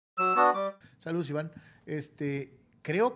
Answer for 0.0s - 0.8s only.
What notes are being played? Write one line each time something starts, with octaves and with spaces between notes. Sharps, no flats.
F#3 E6
B3 D4 F#4
G3 D6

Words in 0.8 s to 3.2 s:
Saludos, Iván. Este, creo